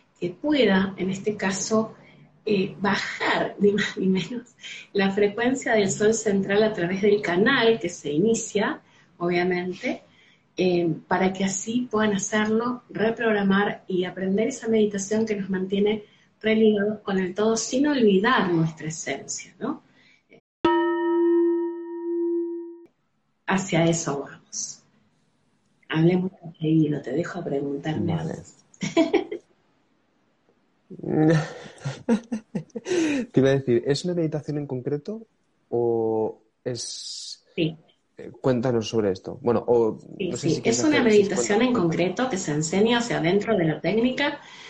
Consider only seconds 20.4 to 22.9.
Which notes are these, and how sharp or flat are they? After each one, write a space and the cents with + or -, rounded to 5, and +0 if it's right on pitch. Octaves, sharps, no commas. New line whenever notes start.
F4 -40